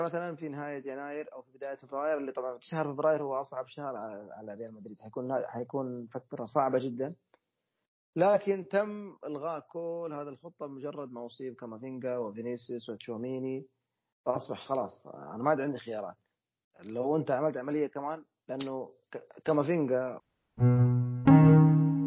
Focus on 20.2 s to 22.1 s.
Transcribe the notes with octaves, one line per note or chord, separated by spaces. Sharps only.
B2
D#3 C#4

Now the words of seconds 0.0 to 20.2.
مثلا في نهاية يناير أو في بداية فبراير اللي طبعا شهر فبراير هو أصعب شهر على ريال مدريد. حيكون حيكون فترة صعبة جدا. لكن تم إلغاء كل هذه الخطة بمجرد ما أصيب كامافينجا وفينيسيوس وتشواميني فاصبح خلاص أنا ما عاد عندي خيارات. لو أنت عملت عملية كمان لأنه كامافينجا